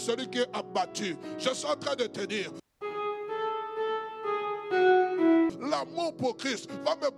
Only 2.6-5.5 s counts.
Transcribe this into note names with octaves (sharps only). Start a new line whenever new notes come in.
G#4
A4
A4
G#4
F#4
E4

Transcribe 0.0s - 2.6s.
celui qui est abattu. Je suis en train de te dire,